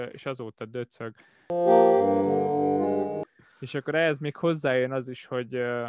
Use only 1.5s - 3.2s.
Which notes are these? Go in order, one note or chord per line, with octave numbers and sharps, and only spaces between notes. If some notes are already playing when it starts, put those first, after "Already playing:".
Already playing: F3
A#3 G4
G2
D3
G2
G#3 F4
G4
D#3